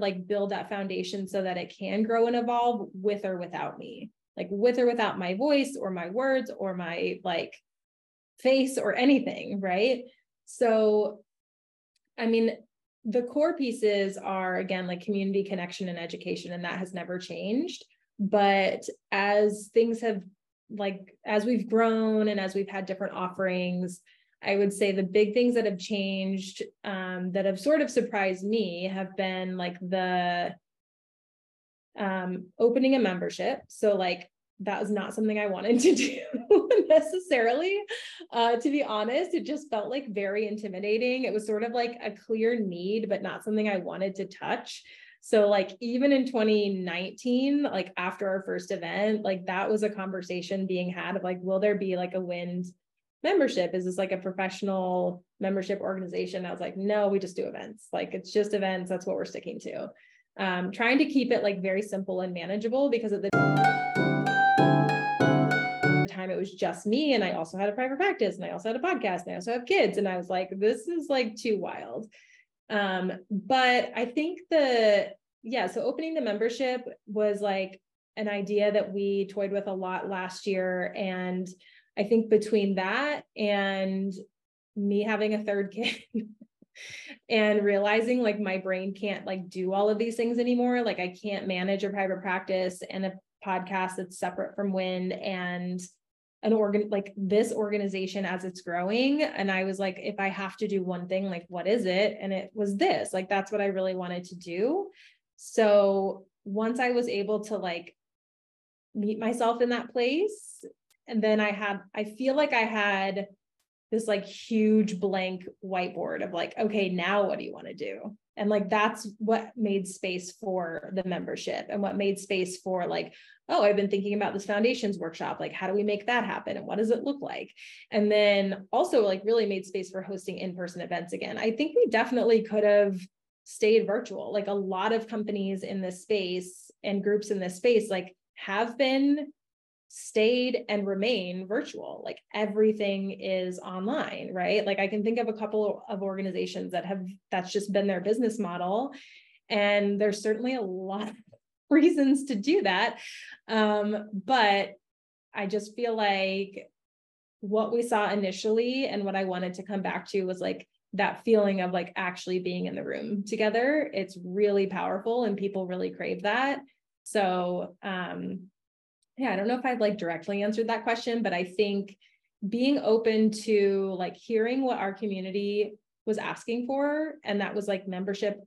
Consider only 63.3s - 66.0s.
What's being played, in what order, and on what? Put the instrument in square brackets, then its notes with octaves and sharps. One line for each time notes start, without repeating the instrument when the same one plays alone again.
[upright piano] D3 G3 C4 E4 [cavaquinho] F5
[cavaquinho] G5
F#5
[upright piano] D3 G3 C4 E4 [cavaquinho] F#5
[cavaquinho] G5
[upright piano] D3 G3 C4 E4 [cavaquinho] G#5
[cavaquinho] G#5
[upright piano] D3 G3 C4 E4 [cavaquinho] F#5
[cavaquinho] F#5
[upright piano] D3 F#3 [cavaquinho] F#5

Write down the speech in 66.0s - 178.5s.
time it was just me and I also had a private practice and I also had a podcast and I also have kids and I was like this is like too wild. Um, but I think the yeah so opening the membership was like an idea that we toyed with a lot last year. And I think between that and me having a third kid and realizing like my brain can't like do all of these things anymore. Like I can't manage a private practice and a podcast that's separate from Wind and an organ like this organization as it's growing. And I was like, if I have to do one thing, like what is it? And it was this. Like that's what I really wanted to do. So once I was able to like meet myself in that place, and then I had, I feel like I had this like huge blank whiteboard of like, okay, now what do you want to do? And like that's what made space for the membership and what made space for like, oh, I've been thinking about this foundations workshop. Like, how do we make that happen? And what does it look like? And then also like really made space for hosting in-person events again. I think we definitely could have stayed virtual. Like a lot of companies in this space and groups in this space, like have been stayed and remain virtual. Like everything is online, right? Like I can think of a couple of organizations that have that's just been their business model. And there's certainly a lot of reasons to do that. Um, but I just feel like what we saw initially and what I wanted to come back to was like that feeling of like actually being in the room together. It's really powerful and people really crave that. So, um, yeah, I don't know if I've like directly answered that question, but I think being open to like hearing what our community was asking for, and that was like membership